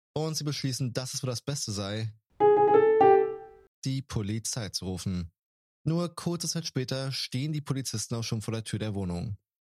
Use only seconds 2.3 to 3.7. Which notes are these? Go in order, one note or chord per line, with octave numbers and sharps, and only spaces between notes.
G#4
G#4
G#4
A4
G4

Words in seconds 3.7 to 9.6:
die Polizei zu rufen. Nur kurze Zeit später stehen die Polizisten auch schon vor der Tür der Wohnung.